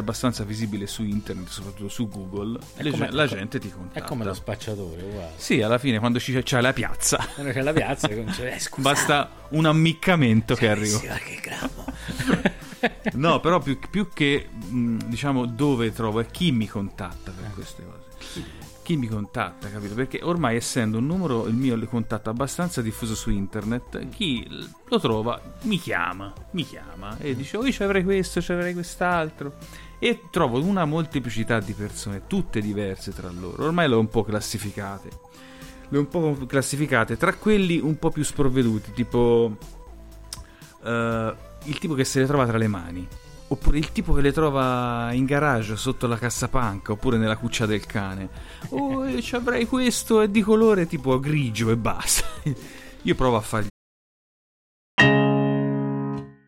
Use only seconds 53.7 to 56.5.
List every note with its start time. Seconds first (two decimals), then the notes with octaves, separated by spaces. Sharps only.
54.98 C#3 G#3 A#6 E7 F7 G7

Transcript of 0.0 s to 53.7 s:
abbastanza visibile su internet, soprattutto su Google, come- la gente ti contatta. È come lo spacciatore, uguale. Sì, alla fine quando ci- c'è la piazza, Quando c'è la piazza, c'è. Eh, scusa, basta un ammiccamento che arriva. sì, ma che grammo. No, però più, più che mh, diciamo dove trovo è chi mi contatta per queste cose. Chi mi contatta, capito? Perché ormai essendo un numero il mio le contatto abbastanza diffuso su internet, chi lo trova mi chiama, mi chiama e dice "Oh, io ci avrei questo, ci avrei quest'altro" e trovo una molteplicità di persone, tutte diverse tra loro. Ormai le ho un po' classificate. Le ho un po' classificate tra quelli un po' più sprovveduti, tipo eh, il tipo che se le trova tra le mani, oppure il tipo che le trova in garage sotto la cassapanca, oppure nella cuccia del cane. Oh, io ci avrei questo, è di colore tipo grigio e basta. Io provo a fargli